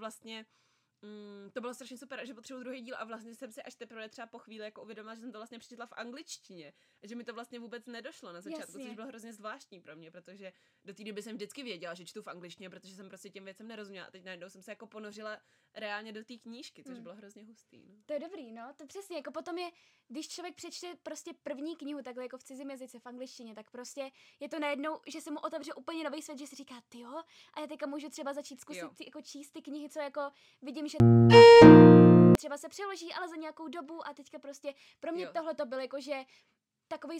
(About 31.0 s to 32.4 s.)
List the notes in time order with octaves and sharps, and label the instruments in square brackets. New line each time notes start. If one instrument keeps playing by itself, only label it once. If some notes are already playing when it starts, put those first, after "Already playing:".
Already playing: [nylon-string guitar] A#2
[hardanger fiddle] A#4
[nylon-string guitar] A#2 F3 A#3 D#4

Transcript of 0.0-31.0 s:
vlastně Mm, to bylo strašně super, že potřebuji druhý díl a vlastně jsem si až teprve třeba po chvíli jako uvědomila, že jsem to vlastně přečetla v angličtině, že mi to vlastně vůbec nedošlo na začátku, Jasně. což bylo hrozně zvláštní pro mě, protože do té doby jsem vždycky věděla, že čtu v angličtině, protože jsem prostě těm věcem nerozuměla a teď najednou jsem se jako ponořila reálně do té knížky, což Mm. bylo hrozně hustý. No. To je dobrý, no, to přesně, jako potom je, když člověk přečte prostě první knihu takhle jako v cizím jazyce, v angličtině, tak prostě je to najednou, že se mu otevře úplně nový svět, že si říká, ty jo, a já teďka můžu třeba začít zkusit Jo. ty, jako číst ty knihy, co jako vidím, že